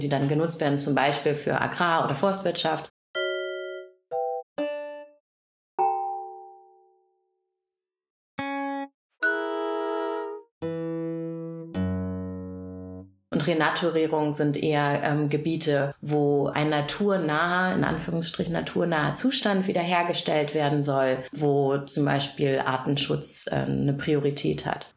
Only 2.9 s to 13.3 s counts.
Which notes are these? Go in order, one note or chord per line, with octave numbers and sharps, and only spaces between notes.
F#4 C#5 D#5 F6 B6 G7
B4 E5 G5
D4
F#4 A4 G5 A5 A#5
C#4
E4 G#4 A#4 F#6
E3
F#2